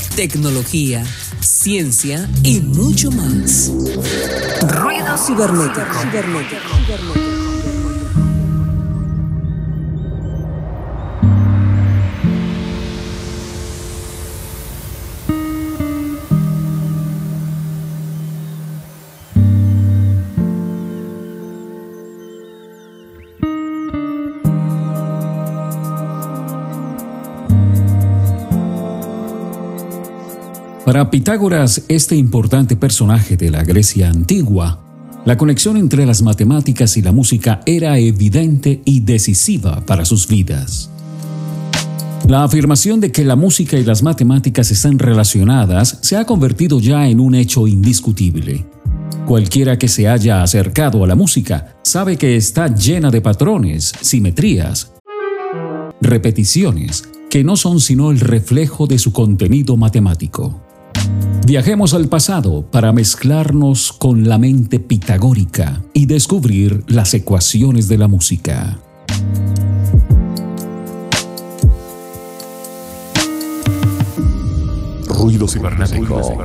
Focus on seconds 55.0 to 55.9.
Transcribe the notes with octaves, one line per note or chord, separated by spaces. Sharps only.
G#4
G4
F#4
E3
D#3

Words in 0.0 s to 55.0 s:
tecnología, ciencia y mucho más. Ruido cibernético. Para Pitágoras, este importante personaje de la Grecia antigua, la conexión entre las matemáticas y la música era evidente y decisiva para sus vidas. La afirmación de que la música y las matemáticas están relacionadas se ha convertido ya en un hecho indiscutible. Cualquiera que se haya acercado a la música sabe que está llena de patrones, simetrías,